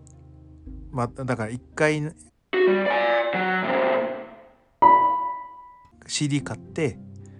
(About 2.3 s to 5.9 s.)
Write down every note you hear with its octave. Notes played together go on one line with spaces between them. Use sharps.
F#4
G3
D5 G#5
F#3
A2 C3
B5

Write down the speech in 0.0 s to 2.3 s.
まあだから1回